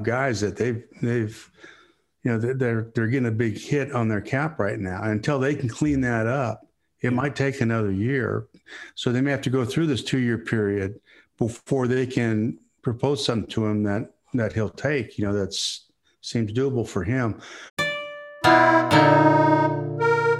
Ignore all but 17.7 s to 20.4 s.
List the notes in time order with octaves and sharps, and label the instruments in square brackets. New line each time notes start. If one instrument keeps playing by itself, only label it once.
[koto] D5
[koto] B2 B3 F4 [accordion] E4
[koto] A#2 D3 E4 [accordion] D#4
[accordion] A#4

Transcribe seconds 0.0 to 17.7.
guys that they've they've you know they're they're, they're getting a big hit on their cap right now. And until they can clean that up, it might take another year. So they may have to go through this two year period before they can propose something to him that that he'll take. You know, that's seems doable for him.